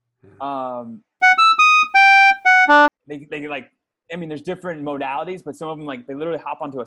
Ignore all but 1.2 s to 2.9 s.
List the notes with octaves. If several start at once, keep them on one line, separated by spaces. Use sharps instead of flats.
F#5
E6
D#6
G5
F#5
D4